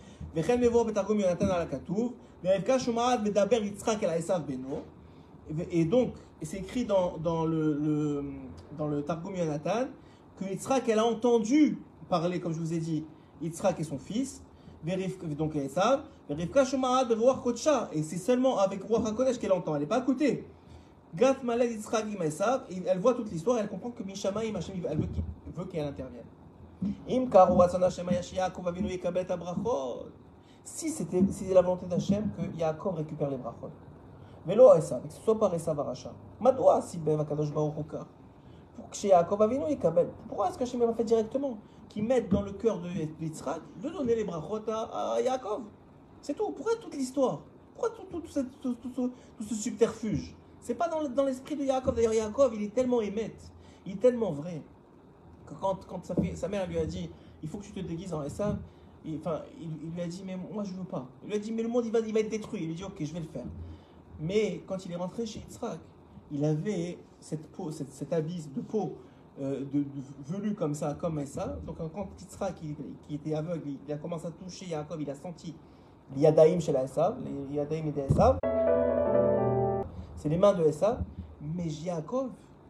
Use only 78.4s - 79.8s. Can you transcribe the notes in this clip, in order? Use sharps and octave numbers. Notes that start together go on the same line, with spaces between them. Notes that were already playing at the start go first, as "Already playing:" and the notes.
E2 C#5 E5
B4 D5
E2
C#5
D5
E1 A4 C#5
B4 D5
B2 G4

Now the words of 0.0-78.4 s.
וכן מבוא בתרגום יונתן על הכתוב, ורבקה שומעת מדבר יצחק אל עשיו בנו, ו- et donc, et c'est écrit dans, dans, le, le, dans le Targum Yonatan, que Yitzhak, elle a entendu parler, comme je vous ai dit, Yitzhak et son fils, Verif- donc Esav, Rivka Shomarat Beruach Kodsha, et c'est seulement avec Ruach HaKodesh qu'elle entend, elle n'est pas à côté. Gat Maled Yitzhak im Esav, et elle voit toute l'histoire, elle comprend que Mishamaim Hashem, elle veut qu'il- veut qu'elle intervienne. Im. Si c'était la volonté d'Hachem que Yaakov récupère les brachot. Velo Esav, que ce soit par Esav Aracha. Madoua si bev akadosh. Pour que Yaakov avinu yekabel. Pourquoi est-ce qu'Hachem a fait directement Qu'ils mettent dans le cœur de Yitzhak de donner les brachot à, Yaakov? C'est tout. Pourquoi toute l'histoire? Pourquoi tout, tout, tout, tout- ce subterfuge? C'est pas dans, le- dans l'esprit de Yaakov. D'ailleurs, Yaakov, il est tellement émette, il est tellement vrai quand, quand sa, mère lui a dit il faut que tu te déguises en Esav, il, enfin, il, lui a dit mais moi je veux pas. Il lui a dit mais le monde il va, il va être détruit. Il lui a dit ok je vais le faire. Mais quand il est rentré chez Yitzhak, il avait cette peau, cette, cet habit de peau euh, de, velu comme ça, comme Esav. Donc quand Yitzhak qui était aveugle, il, a commencé à toucher Yaakov, il a senti l'Yadaïm chez la Esav, les et des